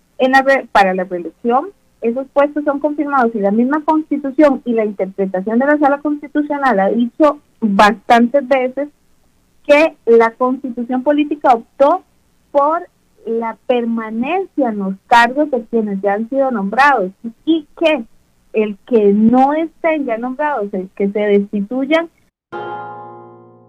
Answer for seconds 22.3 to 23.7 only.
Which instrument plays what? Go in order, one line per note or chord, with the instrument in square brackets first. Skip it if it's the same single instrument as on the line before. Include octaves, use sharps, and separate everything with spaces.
[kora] A#2 F3 B3 F4 G#4